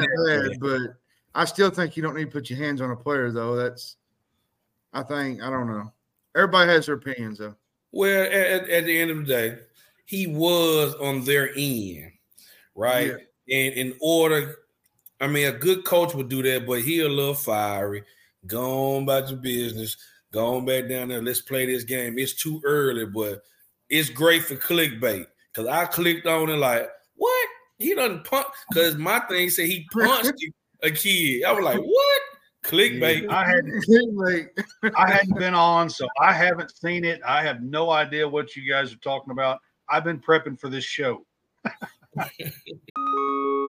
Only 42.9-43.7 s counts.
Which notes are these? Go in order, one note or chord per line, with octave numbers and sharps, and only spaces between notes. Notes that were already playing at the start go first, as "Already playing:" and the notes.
C#4 D#6
D#6
G#4 C#6
C#4 C#6
G#4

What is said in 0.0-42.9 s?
that bad, but I still think you don't need to put your hands on a player, though. That's, I think, I don't know. Everybody has their opinions, though. Well, at, at- at the end of the day, he was on their end, right? And in order, I mean, a good coach would do that, but he a little fiery. Go on about your business. Go on back down there. Let's play this game. It's too early, but it's great for clickbait. Cause I clicked on it like, what? He doesn't punch. Cause my thing said he punched a kid. I was like, what? Clickbait. I had like, I hadn't been on, so I haven't seen it. I have no idea what you guys are talking about. I've been prepping for this show.